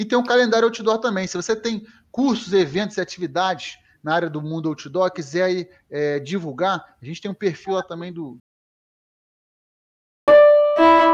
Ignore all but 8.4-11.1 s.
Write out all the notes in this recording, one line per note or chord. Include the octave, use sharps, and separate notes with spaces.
D5
E4